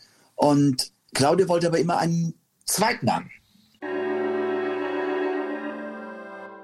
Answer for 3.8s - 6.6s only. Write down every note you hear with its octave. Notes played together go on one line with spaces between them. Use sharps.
A2 G3 D4 E4 F#4 C5 G#5 A#5